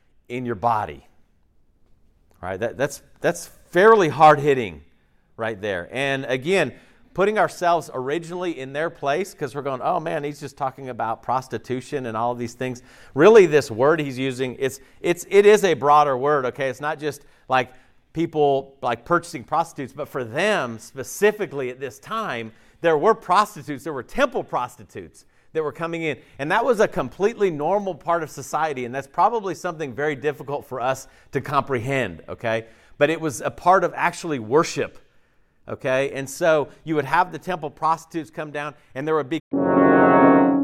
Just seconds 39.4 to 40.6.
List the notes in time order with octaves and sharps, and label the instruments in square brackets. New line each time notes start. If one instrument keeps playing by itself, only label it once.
[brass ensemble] F#1 F2 C3 D#3 F#3 [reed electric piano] C#4
[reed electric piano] C#4
D#4
C#4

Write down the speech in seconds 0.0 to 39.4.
in your body. Right, that, that's, that's fairly hard hitting right there. And again, putting ourselves originally in their place because we're going, oh man, he's just talking about prostitution and all of these things. Really, this word he's using, it's, it's, it is a broader word, okay? It's not just like people like purchasing prostitutes, but for them specifically at this time, there were prostitutes, there were temple prostitutes that were coming in. And that was a completely normal part of society, and that's probably something very difficult for us to comprehend, okay? But it was a part of actually worship Okay, and so you would have the temple prostitutes come down, and there would be